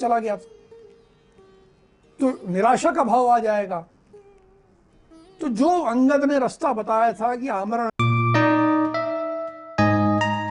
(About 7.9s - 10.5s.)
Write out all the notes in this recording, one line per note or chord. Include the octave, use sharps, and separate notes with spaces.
A#2 D6
D#4 D5 D#5
E5
G#2 D#5 G#5
A#5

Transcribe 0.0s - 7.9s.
चला गया तो निराशा का भाव आ जाएगा। तो जो अंगद ने रास्ता बताया था कि आमरण